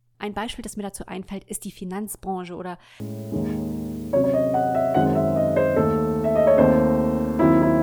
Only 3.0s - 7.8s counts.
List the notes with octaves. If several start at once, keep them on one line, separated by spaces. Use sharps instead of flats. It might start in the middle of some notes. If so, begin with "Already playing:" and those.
Already playing: A2 G#3 C#4
D#2 D#3 G#3
C3 F#3 C#4 C#5
C#5
D#5
F#5
E5
F#2 D#3 G#3 C4 F#5
E5
D#5
C5
D#2 D#3 A3 A4
E5
D#5
C#5
D#2 D#3 A3 C4 C5
D#2 D#3 F#3 C4 E4
E4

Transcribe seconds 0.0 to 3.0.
Ein Beispiel, das mir dazu einfällt, ist die Finanzbranche oder